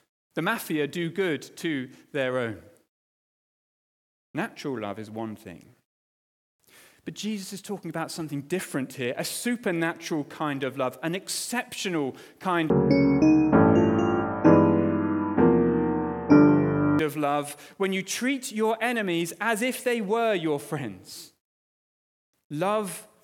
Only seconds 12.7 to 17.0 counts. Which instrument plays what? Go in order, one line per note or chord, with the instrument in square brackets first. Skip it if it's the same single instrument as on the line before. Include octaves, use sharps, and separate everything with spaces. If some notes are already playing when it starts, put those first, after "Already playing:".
Already playing: [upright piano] D2 C#3 F#3 A#3
[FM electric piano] C#4
D#4
[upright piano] A1 G2 E3 A3 C#4
[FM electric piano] F4
F4
[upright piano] G2 E3 G#3 B3 D4 [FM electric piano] D#4
[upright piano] E2 C3 F3 A#3
[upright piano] G1 G2 D3 F3 [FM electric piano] D4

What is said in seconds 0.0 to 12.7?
The mafia do good to their own. Natural love is one thing. But Jesus is talking about something different here a supernatural kind of love, an exceptional kind